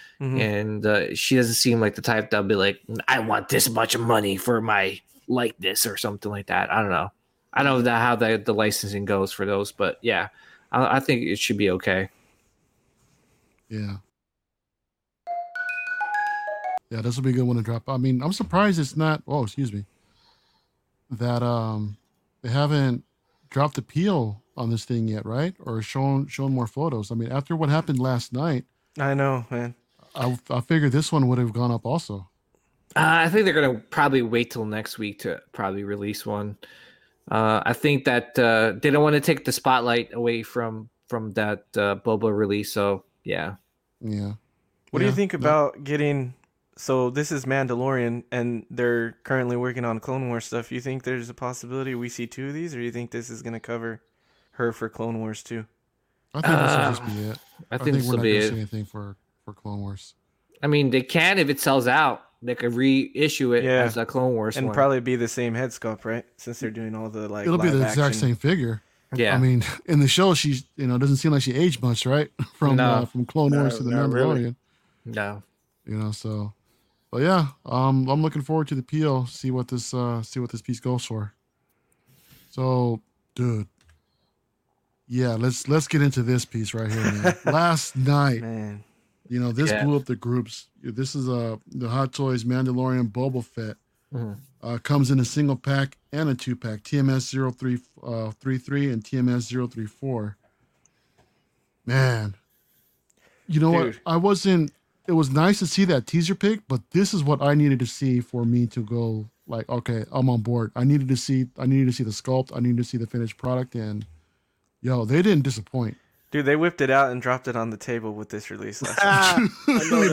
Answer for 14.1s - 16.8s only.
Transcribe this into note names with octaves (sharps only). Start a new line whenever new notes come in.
F5
F#6
D#7
F#6
G#5
G#6
G#6
D#5
F#5